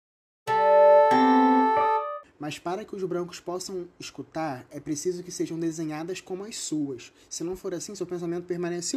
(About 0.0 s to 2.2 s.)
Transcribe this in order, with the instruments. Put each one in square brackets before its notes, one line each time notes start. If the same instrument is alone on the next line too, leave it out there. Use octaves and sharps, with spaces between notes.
[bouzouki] G3 [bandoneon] A4
[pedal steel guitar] B3 C4 G#5 [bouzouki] G4
[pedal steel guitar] D5 D#6